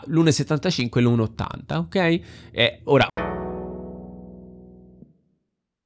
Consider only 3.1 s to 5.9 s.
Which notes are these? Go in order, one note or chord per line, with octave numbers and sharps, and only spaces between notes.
B1 E2 F#3 A3 D5 D#5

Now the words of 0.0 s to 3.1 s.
l'1,75 e l'1,80, ok? E ora